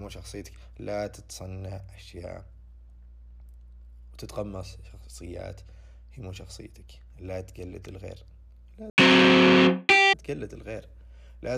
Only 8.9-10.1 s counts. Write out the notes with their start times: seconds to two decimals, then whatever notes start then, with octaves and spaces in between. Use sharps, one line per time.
8.99 F#3 C4
9.90 G4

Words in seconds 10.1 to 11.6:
تقلد الغير. لا